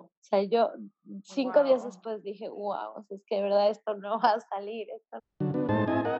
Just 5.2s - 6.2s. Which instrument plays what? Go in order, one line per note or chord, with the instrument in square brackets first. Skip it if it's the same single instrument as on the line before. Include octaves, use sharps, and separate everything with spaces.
[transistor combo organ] D3 F#3
B3 D4
A2 G#3 D#4 C5 A5
C4 E4 D#5 G#5
A#4 D#5 F#5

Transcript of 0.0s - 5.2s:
O sea, yo cinco días después dije, wow, es que de verdad esto no va a salir, esto